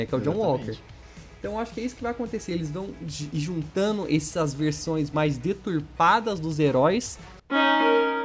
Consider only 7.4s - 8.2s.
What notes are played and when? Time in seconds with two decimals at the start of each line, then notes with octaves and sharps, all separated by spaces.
7.51 C#4 D#4
7.82 A#4